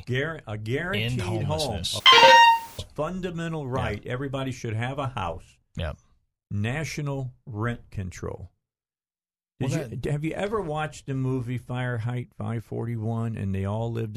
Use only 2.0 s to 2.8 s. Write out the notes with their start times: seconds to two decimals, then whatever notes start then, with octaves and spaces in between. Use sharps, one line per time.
2.07 C6
2.12 A#4
2.18 A#5
2.23 C5
2.28 A#5